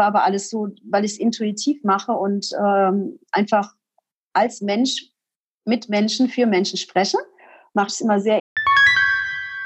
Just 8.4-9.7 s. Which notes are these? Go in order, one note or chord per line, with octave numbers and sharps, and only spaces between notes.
A6
C#6
G#6
B6
G6